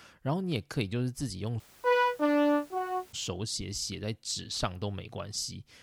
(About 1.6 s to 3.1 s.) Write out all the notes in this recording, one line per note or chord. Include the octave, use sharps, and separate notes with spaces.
B4
D4
F#4